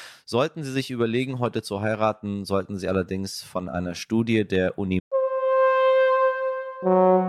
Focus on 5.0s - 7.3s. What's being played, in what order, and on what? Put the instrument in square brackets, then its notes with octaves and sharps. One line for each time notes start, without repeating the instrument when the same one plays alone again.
[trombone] C5
F#3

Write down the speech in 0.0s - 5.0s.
Sollten Sie sich überlegen, heute zu heiraten, sollten Sie allerdings von einer Studie der Uni